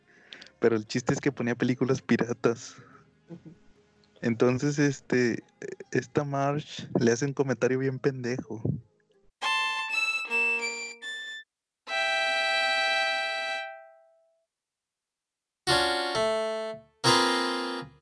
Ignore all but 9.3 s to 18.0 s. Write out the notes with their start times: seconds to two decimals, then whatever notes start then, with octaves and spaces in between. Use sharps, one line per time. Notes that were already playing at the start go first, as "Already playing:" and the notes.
9.42 A5 C6
9.91 E6 E7
10.27 A#3 E7
10.61 D7
11.03 A6
11.89 E5 G5
15.67 C#4 D4 F4 F#4
16.15 A3
17.04 A#3 C4 F4 G#4 B4 A#5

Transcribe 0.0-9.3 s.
Pero el chiste es que ponía películas piratas. Entonces, este, esta March le hace un comentario bien pendejo.